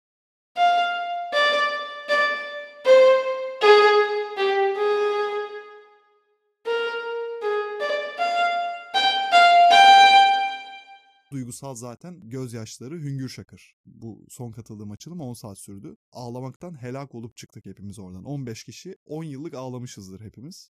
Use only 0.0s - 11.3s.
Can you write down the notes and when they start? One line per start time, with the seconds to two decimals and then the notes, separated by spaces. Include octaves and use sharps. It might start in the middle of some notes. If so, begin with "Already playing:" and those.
0.57 F5
1.33 D5
2.09 D5
2.85 C5
3.62 G#4
4.37 G4
4.76 G#4
6.66 A#4
7.42 G#4
7.80 D5
8.19 F5
8.94 G5
9.32 F5
9.71 G5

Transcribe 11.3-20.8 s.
Duygusal zaten gözyaşları hüngür şakır. Bu son katıldığım açılım 10 saat sürdü. Ağlamaktan helak olup çıktık hepimiz oradan. 15 kişi 10 yıllık ağlamışızdır hepimiz.